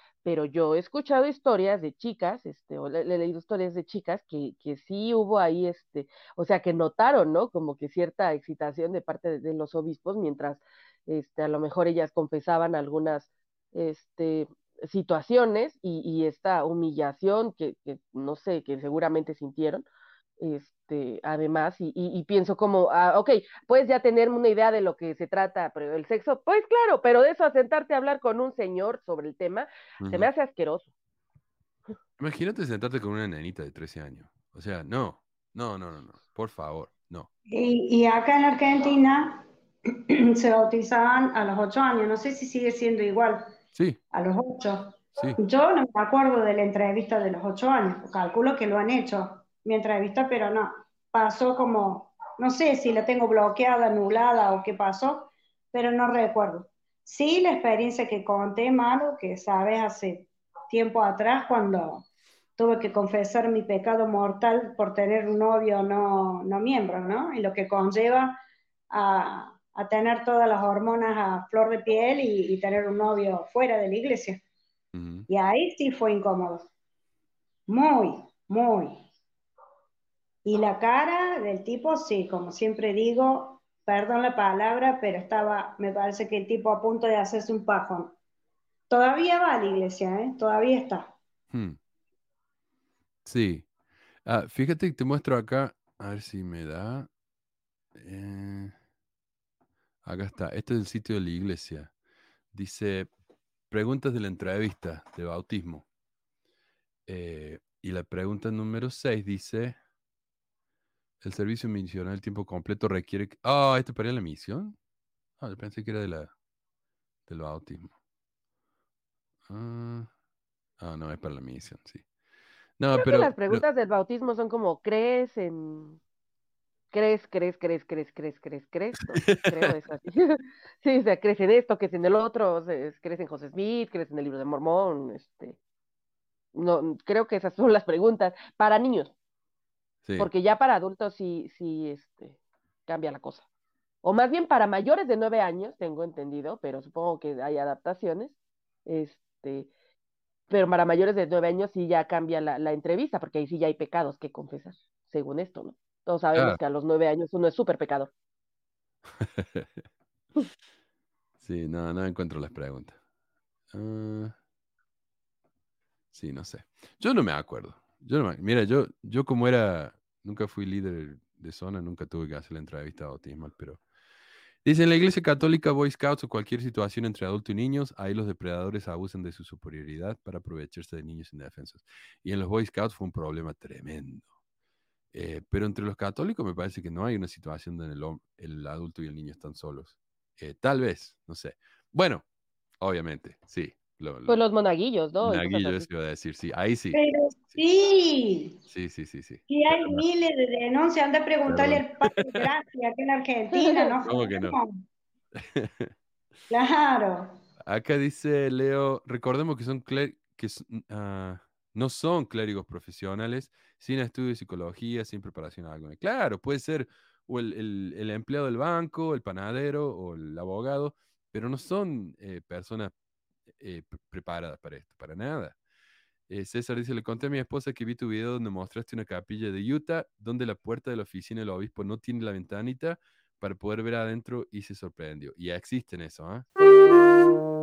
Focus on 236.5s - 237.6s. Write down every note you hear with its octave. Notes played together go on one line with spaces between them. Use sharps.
D#3 G4
F4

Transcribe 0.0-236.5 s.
Pero yo he escuchado historias de chicas, este, o le, he leído historias de chicas que, que sí hubo ahí, este, o sea, que notaron, ¿no? Como que cierta excitación de parte de, los obispos, mientras, este, a lo mejor ellas confesaban algunas, este, situaciones y, esta humillación que, no sé, que seguramente sintieron, este, además, y, y, y pienso como, ah, ok, puedes ya tener una idea de lo que se trata, pero el sexo, pues claro, pero de eso a sentarte a hablar con un señor sobre el tema, se me hace asqueroso. Imagínate sentarte con una nenita de 13 años. O sea, no, no, no, no, no, por favor, no. Y, y acá en Argentina se bautizaban a los ocho años, no sé si sigue siendo igual, Sí, a los ocho. sí. Yo no me acuerdo de la entrevista de los ocho años, calculo que lo han hecho, mi entrevista, pero no, pasó como, no sé si la tengo bloqueada, anulada o qué pasó, pero no recuerdo. Sí, la experiencia que conté, Manu, que sabes hace tiempo atrás cuando tuve que confesar mi pecado mortal por tener un novio no, no miembro, ¿no? Y lo que conlleva a, a tener todas las hormonas a flor de piel y, y tener un novio fuera de la iglesia. Ujú. Y ahí sí fue incómodo. Muy, muy. Y la cara del tipo, sí, como siempre digo, perdón la palabra, pero estaba, me parece que el tipo a punto de hacerse un pajón. Todavía va a la iglesia, ¿eh? Todavía está. Hmm. Sí. Ah, fíjate que te muestro acá, a ver si me da. Eh, acá está, este es el sitio de la iglesia. Dice, preguntas de la entrevista de bautismo. Eh, y la pregunta número 6 dice, ¿el servicio misional tiempo completo requiere... Ah, ¿esto para la misión? Ah, yo pensé que era de la, del bautismo. Ah, ah, no, es para la misión, sí. No, Creo pero... que las pero- preguntas del bautismo son como, ¿crees en... ¿Crees, crees, crees, crees, crees, crees, crees? Creo es así. Sí, o sea, ¿crees en esto, crees en el otro? O sea, ¿crees en José Smith? ¿Crees en el libro de Mormón? Este... No, creo que esas son las preguntas para niños, sí. porque ya para adultos sí, sí, este, cambia la cosa. O más bien para mayores de nueve años, tengo entendido, pero supongo que hay adaptaciones. Este, pero para mayores de nueve años sí ya cambia la, la entrevista, porque ahí sí ya hay pecados que confesar, según esto, ¿no? Todos sabemos que a los nueve años uno es súper pecador. Sí, no, no encuentro las preguntas. Ah, sí, no sé. Yo no me acuerdo. Yo no Mira, yo, yo como era, nunca fui líder de zona, nunca tuve que hacer la entrevista bautismal, pero... Dice, en la iglesia católica, Boy Scouts o cualquier situación entre adulto y niños, ahí los depredadores abusan de su superioridad para aprovecharse de niños indefensos. Y en los Boy Scouts fue un problema tremendo. Eh, pero entre los católicos me parece que no hay una situación donde el, el adulto y el niño están solos. Eh, tal vez, no sé. Bueno, obviamente, sí. Lo, lo- Pues los monaguillos, ¿no? Y cosas Naguillo, así. eso iba a decir, sí, ahí sí. Pero sí, Sí, sí, sí, sí. y hay Pero miles de denuncias. Anda a preguntarle al Padre Gracia acá en Argentina, ¿no? ¿Cómo que no? Claro. Acá dice Leo, recordemos que son que ah, no son clérigos profesionales, sin estudio de psicología, sin preparación alguna. Claro, puede ser o el, el- el empleado del banco, el panadero o el abogado, pero no son eh, personas eh, para esto, para nada. Eh, César dice, le conté a mi esposa que vi tu video donde mostraste una capilla de Utah donde la puerta de la oficina del obispo no tiene la ventanita para poder ver adentro y se sorprendió. Y ya existen eso, ¿ah?